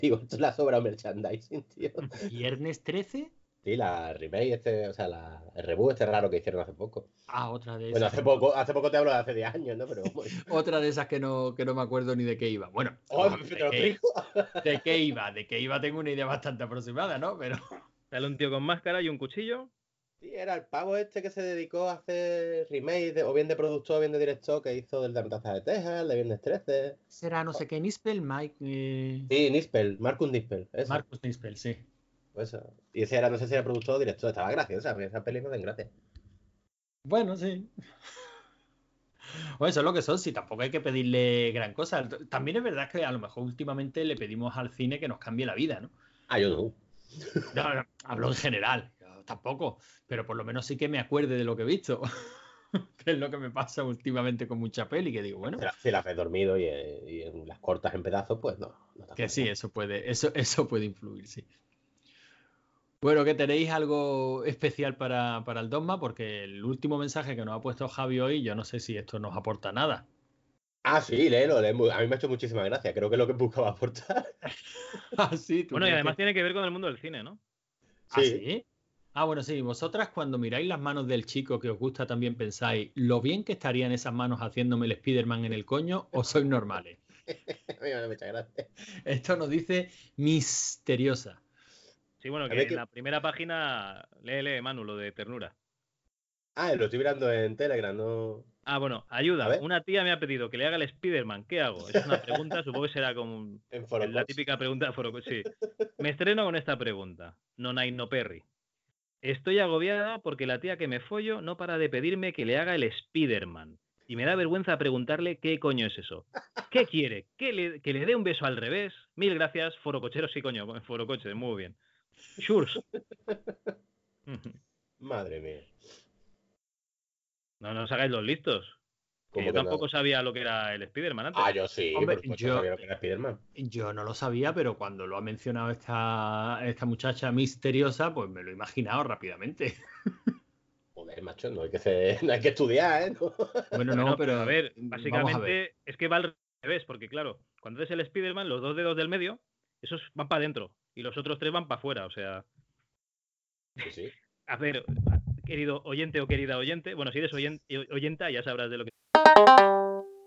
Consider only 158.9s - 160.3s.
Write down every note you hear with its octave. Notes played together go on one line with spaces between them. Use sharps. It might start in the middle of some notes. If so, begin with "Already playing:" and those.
D#4
D#4
G#3
C4
G3